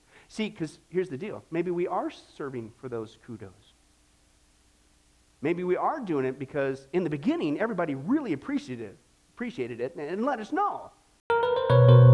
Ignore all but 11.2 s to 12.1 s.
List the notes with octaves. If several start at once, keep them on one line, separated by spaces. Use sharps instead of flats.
A#4
B4
C5
B2 B4 C#5
B2 A#4 C5